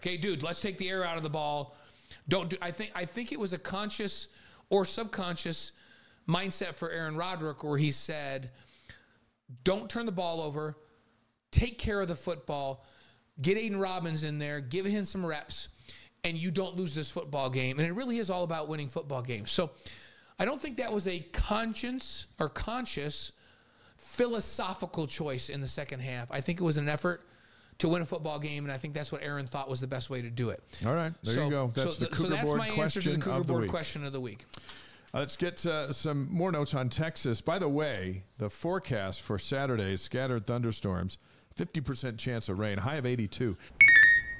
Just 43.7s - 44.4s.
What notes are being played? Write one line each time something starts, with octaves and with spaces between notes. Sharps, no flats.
C#7
A#6
A6
A#6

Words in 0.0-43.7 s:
"Hey, dude, let's take the air out of the ball. Don't do." I think I think it was a conscious or subconscious mindset for Aaron Roderick where he said, "Don't turn the ball over. Take care of the football. Get Aidan Robbins in there. Give him some reps, and you don't lose this football game." And it really is all about winning football games. So, I don't think that was a conscience or conscious philosophical choice in the second half. I think it was an effort to win a football game, and I think that's what Aaron thought was the best way to do it. All right, there so, you go. That's so, the th- Cougar so that's Board my answer to the question Cougar of the Board week. question of the week. Uh, Let's get uh, some more notes on Texas. By the way, the forecast for Saturday is scattered thunderstorms, 50% chance of rain, high of 82.